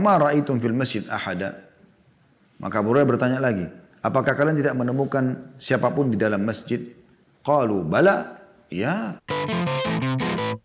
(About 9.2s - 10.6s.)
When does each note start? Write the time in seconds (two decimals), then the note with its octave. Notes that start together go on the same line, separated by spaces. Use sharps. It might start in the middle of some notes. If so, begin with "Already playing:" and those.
9.30 D3 B4
9.48 F3 A3
9.66 C#3 C5
9.85 E3 A3
10.02 C3
10.20 F3 G#3 B3
10.38 A2 B4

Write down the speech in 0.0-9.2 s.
"Ma ra'aitum fil masjid ahada?" Maka Abu Hurairah bertanya lagi, "Apakah kalian tidak menemukan siapa pun di dalam masjid?" Qalu, "Bala." Ya,